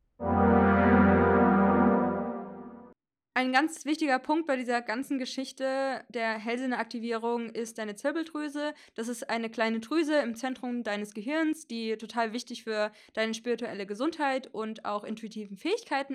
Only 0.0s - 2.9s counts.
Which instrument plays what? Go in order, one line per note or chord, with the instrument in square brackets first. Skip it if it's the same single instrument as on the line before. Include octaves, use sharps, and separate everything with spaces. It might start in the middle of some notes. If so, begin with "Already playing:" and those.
[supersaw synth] F2 G3 A#3 B3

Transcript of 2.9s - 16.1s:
Ein ganz wichtiger Punkt bei dieser ganzen Geschichte der Hellsinneaktivierung ist deine Zirbeldrüse. Das ist eine kleine Drüse im Zentrum deines Gehirns, die total wichtig für deine spirituelle Gesundheit und auch intuitiven Fähigkeiten